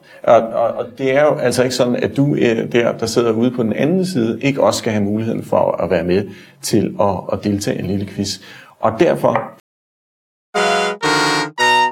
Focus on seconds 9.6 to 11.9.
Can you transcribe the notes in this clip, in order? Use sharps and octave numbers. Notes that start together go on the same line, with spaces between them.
F#3 G#3 B4 F5
D3 D#3 F3 F#4 A#4
B2 A#5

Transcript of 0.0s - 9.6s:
og, og, og det er jo altså ikke sådan, at du øh, der, der sidder ude på den anden side, ikke også skal have muligheden for at være med til at, at deltage i en lille quiz. Og derfor